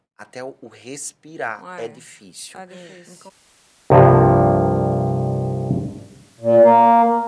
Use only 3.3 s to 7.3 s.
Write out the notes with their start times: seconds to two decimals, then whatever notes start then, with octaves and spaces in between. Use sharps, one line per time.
3.90 C2 G2 F3 A#3
6.41 A#2
6.63 A#3